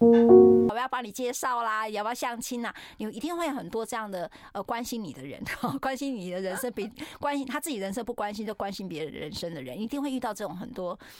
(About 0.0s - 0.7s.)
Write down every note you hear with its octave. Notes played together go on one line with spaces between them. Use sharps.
A#3
F#4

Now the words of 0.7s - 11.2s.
我要帮你介绍啦，要不要相亲啊？你一定会有很多这样的呃关心你的人，关心你的人生比关心他自己人生不关关心就关心别人人生的人，一定会遇到这种很多